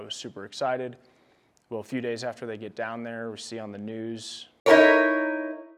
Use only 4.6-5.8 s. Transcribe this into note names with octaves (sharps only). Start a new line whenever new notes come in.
D#4 E4 F#4 A4 A#4 C#5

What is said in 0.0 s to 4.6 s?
I was super excited. Well, a few days after they get down there, we see on the news